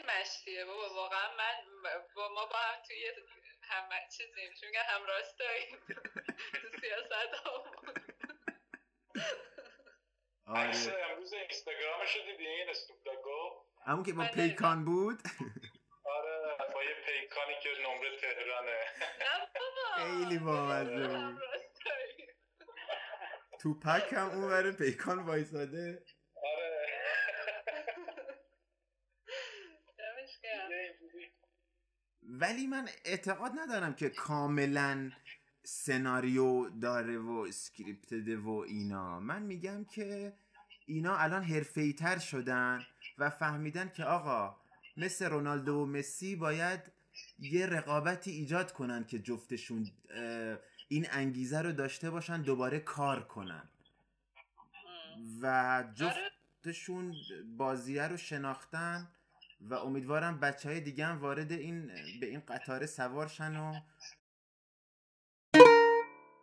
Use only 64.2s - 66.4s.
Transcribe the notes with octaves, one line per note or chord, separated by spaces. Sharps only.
D#4
B4
A#4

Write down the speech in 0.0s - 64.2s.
مشتیه بابا واقعا من با ما با هم توی هم چیزیم چون میگن؟ هم راستاییم. تو سیاست ها. عکس آره امروز اینستاگرامش رو دیدی این همون که با من پیکان بود؟ آره با یه پیکانی که نمره تهرانه. خیلی بامزه بود. توپک هم اون ور پیکان وایساده. آره. ولی من اعتقاد ندارم که کاملا سناریو داره و اسکریپتده و اینا. من میگم که اینا الان حرفه‌ای تر شدن و فهمیدن که آقا مثل رونالدو و مسی باید یه رقابتی ایجاد کنن که جفتشون این انگیزه رو داشته باشن دوباره کار کنن. و جفتشون بازیه رو شناختن و امیدوارم بچه های دیگه هم وارد این به این قطار سوار شن و